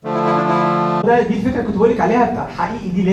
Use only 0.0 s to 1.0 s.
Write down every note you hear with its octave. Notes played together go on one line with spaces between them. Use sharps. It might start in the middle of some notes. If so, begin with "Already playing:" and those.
D3 F3 A3
E4
E4
D4
E4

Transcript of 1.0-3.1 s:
ده بقول لك عليها بتاع حقيقي دي اللي